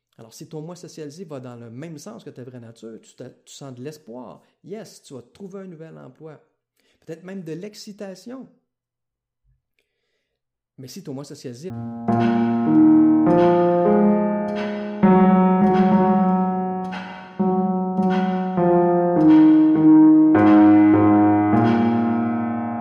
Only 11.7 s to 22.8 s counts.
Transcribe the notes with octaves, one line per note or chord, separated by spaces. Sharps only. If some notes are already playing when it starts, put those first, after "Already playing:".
Already playing: A#2
A#2
D#3
F3
G#3
F#3
F#3
F#3
F#3
F#3
F3
D#3
D#3
G#2
G#2
A#2